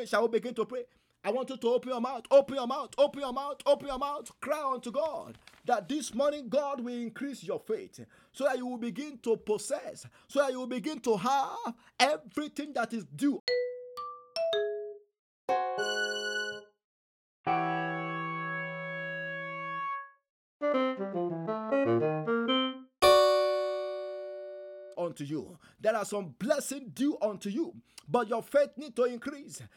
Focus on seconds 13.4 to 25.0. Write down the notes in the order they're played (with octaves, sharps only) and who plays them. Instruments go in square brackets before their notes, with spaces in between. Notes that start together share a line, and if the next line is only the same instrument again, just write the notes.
[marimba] B4
D6
E5
G#4
[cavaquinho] F#4 [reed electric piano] C5 [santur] G#5 C6
[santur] G#3 [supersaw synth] F#6
[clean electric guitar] E3 E4 [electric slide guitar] G4 F#5 G5 [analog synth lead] C#5
[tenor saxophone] D4
C4
G3
F3
E3
A3
C#4
A#2
D#3
A#3
C4
[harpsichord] F#4 D5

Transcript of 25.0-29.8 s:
unto you. There are some blessings due unto you, but your faith need to increase.